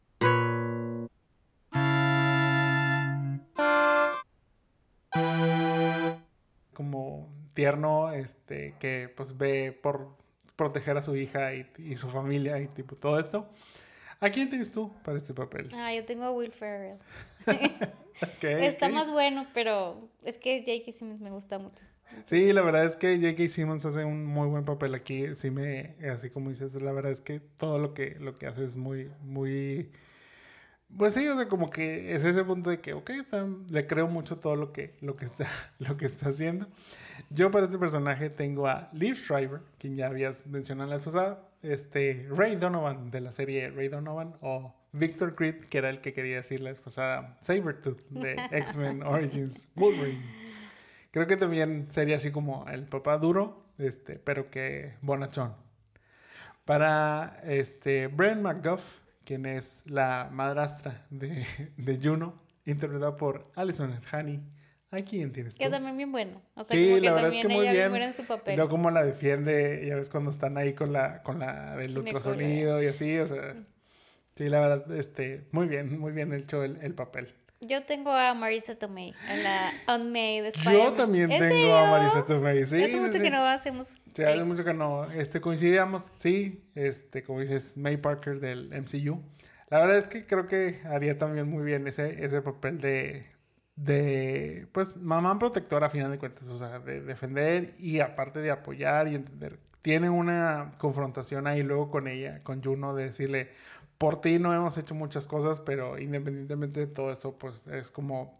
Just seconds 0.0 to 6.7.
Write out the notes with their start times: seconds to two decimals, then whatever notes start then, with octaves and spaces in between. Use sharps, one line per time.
0.21 A#2 B4 C#5
1.75 C#3 E4 F5 A5
3.59 D4 F4 C5 D6
5.12 E3 B4 G5